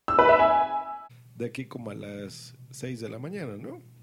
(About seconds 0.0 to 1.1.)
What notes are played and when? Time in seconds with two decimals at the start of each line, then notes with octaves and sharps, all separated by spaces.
0.08 E6
0.19 B4
0.29 E5
0.39 G#5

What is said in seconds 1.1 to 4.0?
de aquí como a las 6 de la mañana, ¿no?